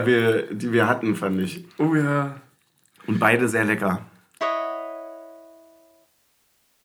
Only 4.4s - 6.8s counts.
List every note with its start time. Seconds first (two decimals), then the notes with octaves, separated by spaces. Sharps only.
4.41 E4 C#5 D#5 F#5